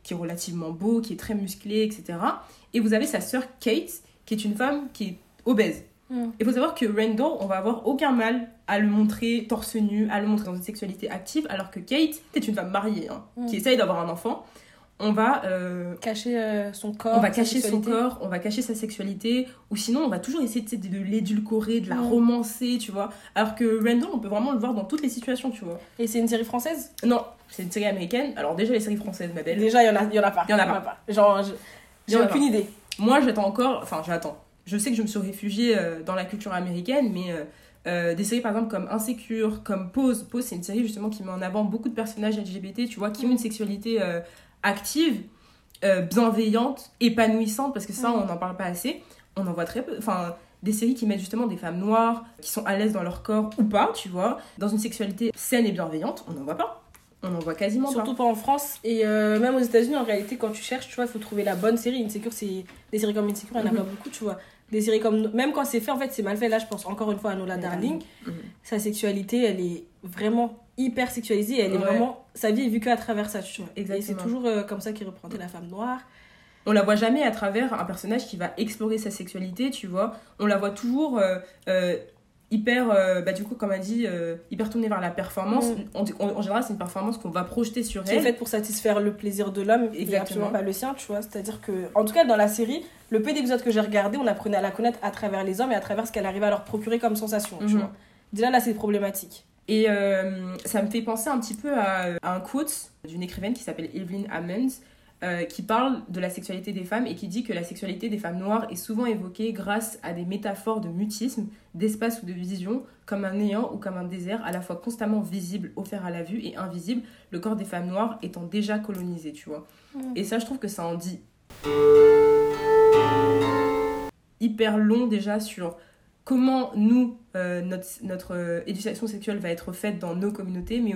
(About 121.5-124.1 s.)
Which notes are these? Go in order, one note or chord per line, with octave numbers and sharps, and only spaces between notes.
G2 D3
A4 F5 F#5
G3 A4
A2 C#3 F#3 D4 G4
A4 C5 C#5 F5 A#5